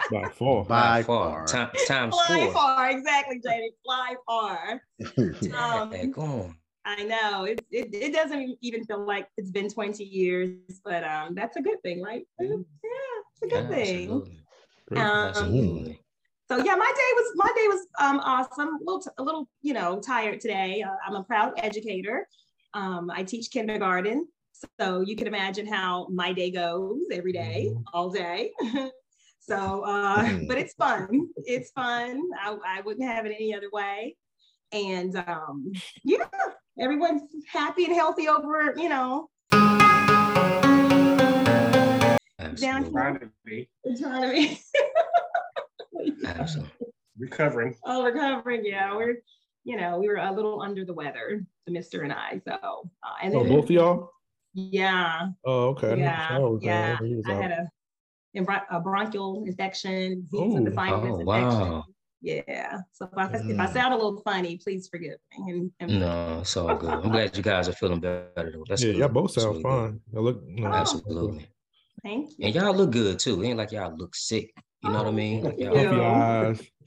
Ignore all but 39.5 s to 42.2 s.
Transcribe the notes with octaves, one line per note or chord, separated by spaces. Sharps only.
G#3
G#4
G#3
F#3
C#4
F#3
C4
A#2
C4
A#2